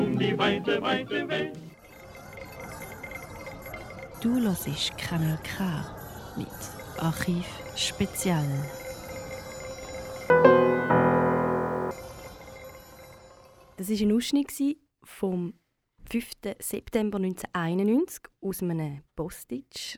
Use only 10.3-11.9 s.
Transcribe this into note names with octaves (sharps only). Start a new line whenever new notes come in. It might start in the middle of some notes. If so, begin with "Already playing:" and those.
Already playing: E1 E2 B4
B2 C5
E1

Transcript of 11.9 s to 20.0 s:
Das war ein Ausschnitt vom 5. September 1991 aus einem Postage,